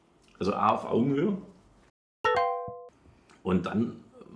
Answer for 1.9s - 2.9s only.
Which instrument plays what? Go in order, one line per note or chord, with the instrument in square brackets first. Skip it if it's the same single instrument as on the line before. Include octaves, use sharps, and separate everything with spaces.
[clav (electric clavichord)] A4 [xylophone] B4 A#6 F7
[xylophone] F5 C6 [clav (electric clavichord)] G5